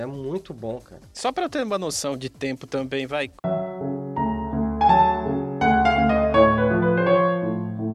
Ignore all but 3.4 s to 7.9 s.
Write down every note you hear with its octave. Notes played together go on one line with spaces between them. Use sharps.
F#3 E5
C#3
D2 A#5
D2
G#5
F#3 A5
C#3
D2 F#5
F5
D2
D#5
A2 C#5
B4
F3
B4
C5
F3 C#5
A2
A2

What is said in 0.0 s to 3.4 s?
É muito bom, cara. Só pra eu ter uma noção de tempo também, vai.